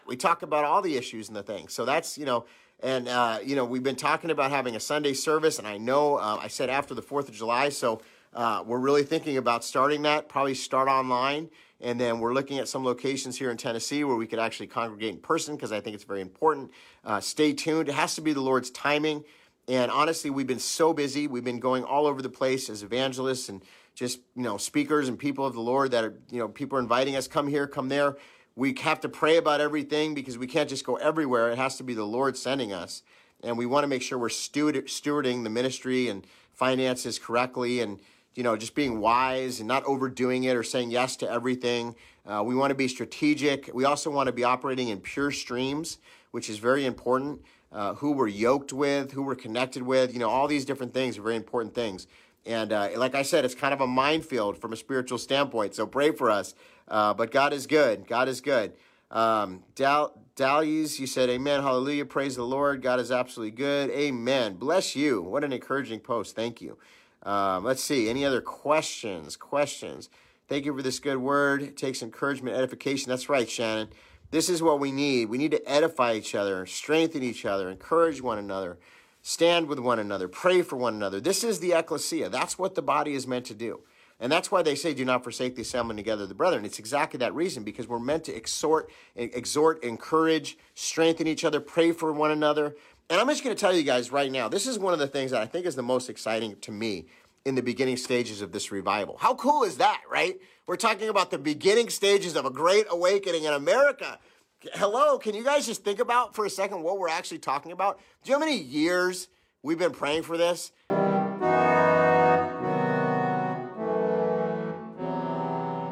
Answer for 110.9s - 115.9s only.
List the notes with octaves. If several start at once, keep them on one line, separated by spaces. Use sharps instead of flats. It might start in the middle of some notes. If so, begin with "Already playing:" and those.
Already playing: E2 C3 D#3 G3
F#2 E3 B3 D#4 F#4
C3 D#3 F#3 B3 F#4
F#2 E3 A3
E2 C3 F#3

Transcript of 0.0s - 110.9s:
We talk about all the issues and the things. So that's you know, and uh, you know, we've been talking about having a Sunday service, and I know uh, I said after the Fourth of July, so uh, we're really thinking about starting that. Probably start online. And then we're looking at some locations here in Tennessee where we could actually congregate in person because I think it's very important. Uh, stay tuned. It has to be the Lord's timing. And honestly, we've been so busy. We've been going all over the place as evangelists and just, you know, speakers and people of the Lord that are, you know, people are inviting us, come here, come there. We have to pray about everything because we can't just go everywhere. It has to be the Lord sending us. And we want to make sure we're stewarding the ministry and finances correctly and, you know, just being wise and not overdoing it or saying yes to everything. Uh, we want to be strategic. We also want to be operating in pure streams, which is very important. Uh, who we're yoked with, who we're connected with, you know, all these different things are very important things. And uh, like I said, it's kind of a minefield from a spiritual standpoint. So pray for us. Uh, but God is good. God is good. Um, Dal- Dalies, you said, Amen, hallelujah, praise the Lord. God is absolutely good. Amen. Bless you. What an encouraging post. Thank you. Um, let's see. Any other questions? Questions. Thank you for this good word. It takes encouragement, edification. That's right, Shannon. This is what we need. We need to edify each other, strengthen each other, encourage one another, stand with one another, pray for one another. This is the ecclesia. That's what the body is meant to do. And that's why they say, do not forsake the assembling together of the brethren. It's exactly that reason, because we're meant to exhort, exhort, encourage, strengthen each other, pray for one another. And I'm just going to tell you guys right now, this is one of the things that I think is the most exciting to me in the beginning stages of this revival. How cool is that, right? We're talking about the beginning stages of a great awakening in America. Hello, can you guys just think about for a second what we're actually talking about? Do you know how many years we've been praying for this?